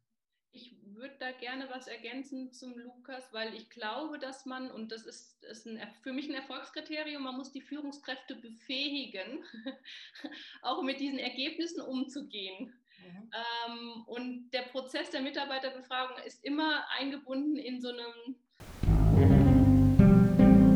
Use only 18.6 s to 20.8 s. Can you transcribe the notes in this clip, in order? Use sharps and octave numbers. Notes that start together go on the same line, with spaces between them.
D#1 G#1
F#2 C#3
C#2 C#3 G3
G1 C4
B2 F3 G3
A1 G3 C4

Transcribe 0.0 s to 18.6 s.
Ich würde da gerne was ergänzen zum Lukas, weil ich glaube, dass man, und das ist, ist ein, für mich ein Erfolgskriterium, man muss die Führungskräfte befähigen, auch mit diesen Ergebnissen umzugehen. Mhm. Ähm, und der Prozess der Mitarbeiterbefragung ist immer eingebunden in so einem